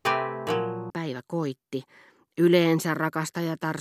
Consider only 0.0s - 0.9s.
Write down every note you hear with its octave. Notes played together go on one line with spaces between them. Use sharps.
C3 A3 C4 G4 B4 G#5
A#2 F3 F#3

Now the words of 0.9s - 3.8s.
päivä koitti, Yleensä rakastajatar